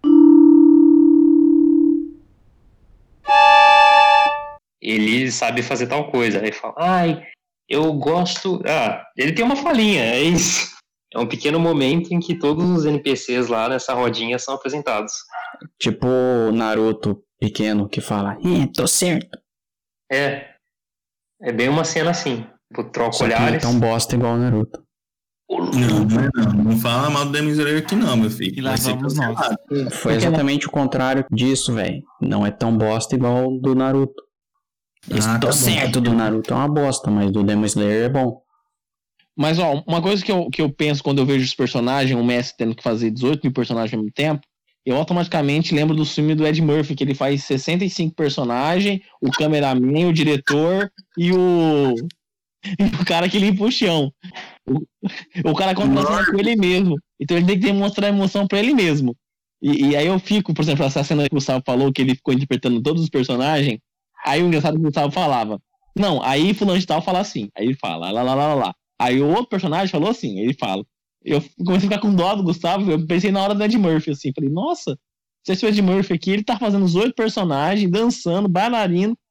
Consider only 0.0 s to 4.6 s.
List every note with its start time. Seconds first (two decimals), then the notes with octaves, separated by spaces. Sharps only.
0.04 D4 E4
3.29 D5 G#5 A5